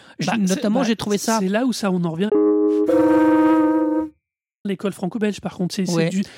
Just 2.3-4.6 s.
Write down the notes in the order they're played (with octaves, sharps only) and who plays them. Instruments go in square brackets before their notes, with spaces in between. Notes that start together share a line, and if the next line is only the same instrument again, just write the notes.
[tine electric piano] D#4 G#4
[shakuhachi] D#4 [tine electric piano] E4 B4 C5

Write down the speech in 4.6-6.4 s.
l'école franco-belge. Par contre, c'est Ouais. du,